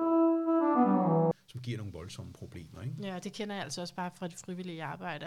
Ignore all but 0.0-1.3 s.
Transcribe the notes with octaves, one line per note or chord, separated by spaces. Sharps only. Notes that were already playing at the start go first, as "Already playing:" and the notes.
Already playing: E4
E4
D4
B3
G3
F#3
E3